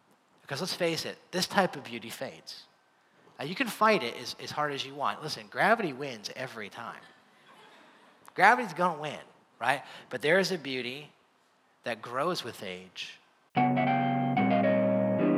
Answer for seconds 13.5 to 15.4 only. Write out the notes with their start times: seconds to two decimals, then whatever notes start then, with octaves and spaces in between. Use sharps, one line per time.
13.57 C#3 F#3 B3 F#5
13.76 E5 F#5
13.87 F5 G5
14.37 A#2 G3 C4 F#5
14.50 D#5 F5
14.63 C#5 D#5
15.19 E3 G3 B3 D4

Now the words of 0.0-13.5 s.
Because let's face it, this type of beauty fades. Now, you can fight it as, as hard as you want. Listen, gravity wins every time. Gravity's going to win right? But there is a beauty that grows with age.